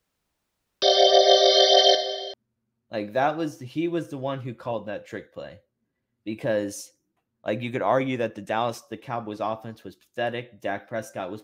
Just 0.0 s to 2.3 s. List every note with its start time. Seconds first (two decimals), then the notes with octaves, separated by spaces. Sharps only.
0.82 G4 C5 D5 D#5 F5 F#5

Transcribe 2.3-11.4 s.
Like that was he was the one who called that trick play because like you could argue that the Dallas the Cowboys offense was pathetic, Dak Prescott was